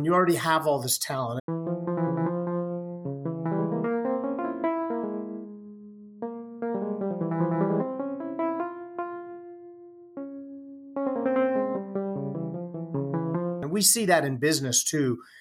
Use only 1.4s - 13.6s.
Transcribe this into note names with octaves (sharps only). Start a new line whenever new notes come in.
E3
F3
F3
E3
C#3
E3
F3
F3
C#3
E3
E3
G3
G#3
A#3
A#3
C4
C#4
F4
E4
E4
A#3
G#3
A#3
A#3
G3
G#3
G3
F3
E3
E3
F3
E3
G3
G#3
C4
C#4
E4
E4
F4
F4
C#4
C#4
C4
A#3
C4
C4
G#3
G3
G3
C#3
E3
F3
E3
C#3
E3
F3